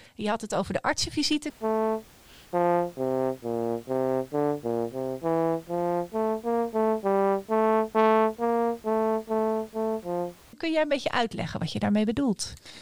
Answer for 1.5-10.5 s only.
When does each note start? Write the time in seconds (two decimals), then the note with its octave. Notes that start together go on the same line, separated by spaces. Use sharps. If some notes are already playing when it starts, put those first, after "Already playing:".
1.63 A3
2.54 F3
2.98 C3
3.44 A#2
3.88 C3
4.33 D3
4.64 A#2
4.94 C3
5.23 E3
5.69 F3
6.14 A3
6.45 A#3
6.74 A3
7.04 G3
7.50 A3
7.95 A3
8.40 A#3
8.85 A3
9.30 A3
9.75 A3
10.05 F3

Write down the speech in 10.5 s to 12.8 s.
Kun jij een beetje uitleggen wat je daarmee bedoelt?